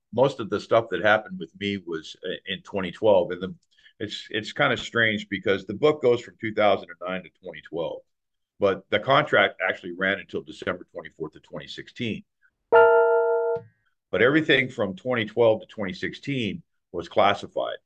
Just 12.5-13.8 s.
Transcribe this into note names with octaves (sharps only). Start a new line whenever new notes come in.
A#4 E5 A5 F6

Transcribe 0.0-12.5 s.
most of the stuff that happened with me was in 2012, and the, it's it's kind of strange because the book goes from 2009 to 2012, but the contract actually ran until December 24th of 2016.